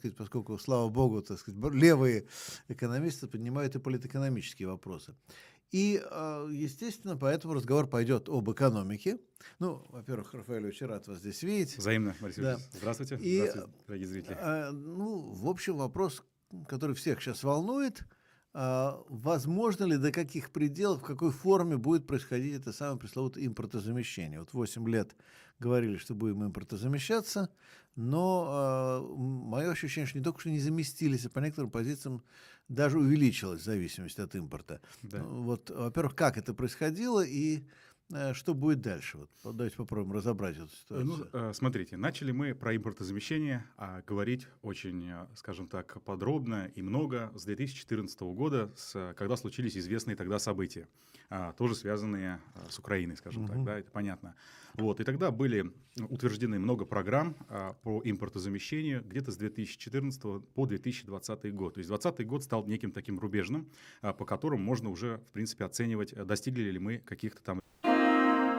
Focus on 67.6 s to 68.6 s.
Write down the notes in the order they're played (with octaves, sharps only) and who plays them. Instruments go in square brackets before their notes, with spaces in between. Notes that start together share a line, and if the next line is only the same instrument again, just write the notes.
[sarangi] A#3 [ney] C4 [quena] D#4 [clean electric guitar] F4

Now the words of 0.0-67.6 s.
сказать, поскольку, слава богу, так сказать, левые экономисты поднимают и политэкономические вопросы. И, а, естественно, поэтому разговор пойдет об экономике. Ну, во-первых, Рафаэль, очень рад вас здесь видеть. Взаимно, Борис да. Здравствуйте. И, Здравствуйте, дорогие зрители. А, ну, в общем, вопрос, который всех сейчас волнует– возможно ли, до каких пределов, в какой форме будет происходить это самое пресловутое импортозамещение. Вот 8 лет говорили, что будем импортозамещаться, но э, мое ощущение, что не только что не заместились, а по некоторым позициям даже увеличилась зависимость от импорта. Да. Вот, во-первых, как это происходило и что будет дальше? Вот, давайте попробуем разобрать эту ситуацию. Ну, э, смотрите, начали мы про импортозамещение а, говорить очень, э, скажем так, подробно и много с 2014 года, с, когда случились известные тогда события, а, тоже связанные с Украиной, скажем угу. так, да, это понятно. Вот, и тогда были утверждены много программ а, по импортозамещению где-то с 2014 по 2020 год. То есть 2020 год стал неким таким рубежным, а, по которому можно уже, в принципе, оценивать, достигли ли мы каких-то там